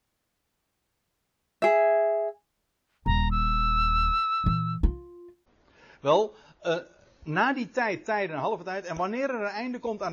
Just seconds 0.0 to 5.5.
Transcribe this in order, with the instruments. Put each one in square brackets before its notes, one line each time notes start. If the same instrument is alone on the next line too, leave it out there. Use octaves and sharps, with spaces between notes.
[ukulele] G#4 E5
[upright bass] D#1 [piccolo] A#5
[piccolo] E6
[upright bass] A#2 E3
F4